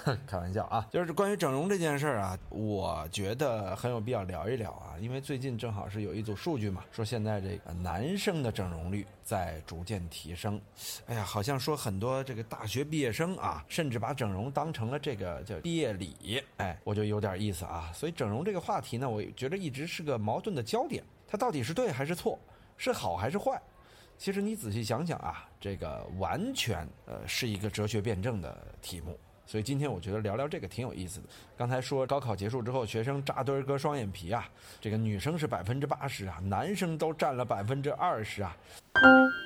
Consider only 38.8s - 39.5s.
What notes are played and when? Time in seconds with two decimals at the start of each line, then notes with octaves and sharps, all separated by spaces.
38.96 G6
39.03 C4 F6